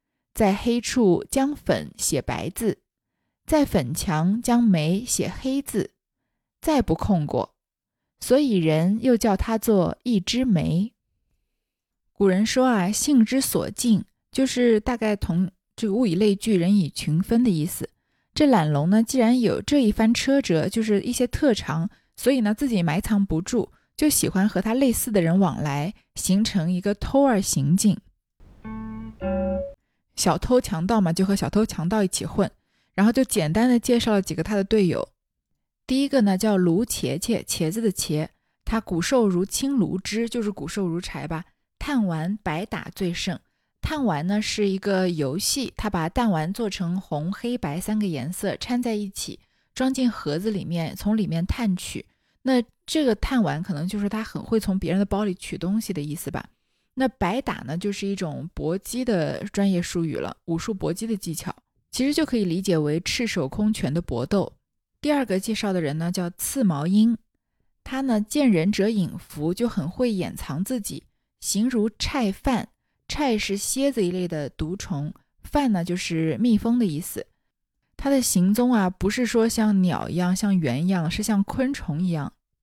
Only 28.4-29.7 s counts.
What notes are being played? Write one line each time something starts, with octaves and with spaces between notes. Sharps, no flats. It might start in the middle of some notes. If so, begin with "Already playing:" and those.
D1 A3
D2 G3 F4 C#5